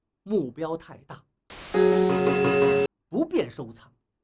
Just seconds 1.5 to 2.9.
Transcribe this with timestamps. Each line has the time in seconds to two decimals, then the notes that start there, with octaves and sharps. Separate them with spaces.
1.74 F#3 G#4
1.92 F#3
2.09 C#3
2.27 C#3
2.44 C#3
2.62 C#3